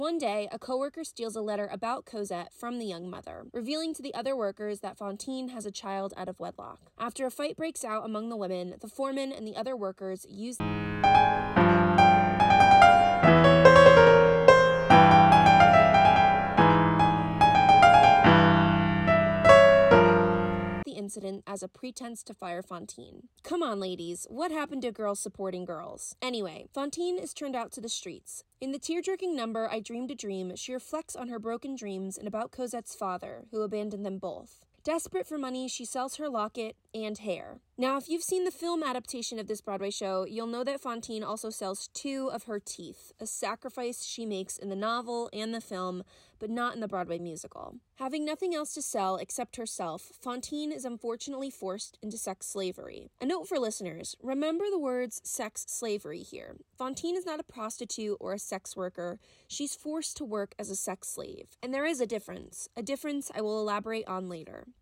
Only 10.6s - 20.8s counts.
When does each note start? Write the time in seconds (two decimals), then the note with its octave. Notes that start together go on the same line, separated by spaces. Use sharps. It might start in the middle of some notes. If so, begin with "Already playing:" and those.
Already playing: G#2 E3
11.04 G5
11.15 G#5
11.56 G2 F3
11.98 G5
12.40 G#5
12.50 G5
12.60 G5
12.71 G5
12.82 F5
13.23 E2 E3 E5
13.44 C#5
13.65 C5
13.76 C#5
13.86 C5
13.97 A#4
14.07 A#4
14.48 C5
14.90 G2 E3 G5
15.11 G5
15.32 G#5
15.46 G5
15.60 F5
15.73 E5
15.94 G5
16.05 G#5
16.16 G5
16.57 G#2 E3 G#5
16.99 G#5
17.41 G#5
17.55 G5
17.69 G5
17.82 F5
17.94 G#5
18.03 G5
18.24 G2 E3
19.07 E5
19.45 E5
19.49 C#5
19.91 G2 F3 A#4